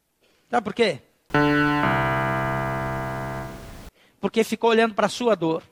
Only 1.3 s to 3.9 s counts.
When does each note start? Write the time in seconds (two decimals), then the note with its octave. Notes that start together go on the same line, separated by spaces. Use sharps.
1.34 D3
1.83 C2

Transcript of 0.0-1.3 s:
Sabe por quê?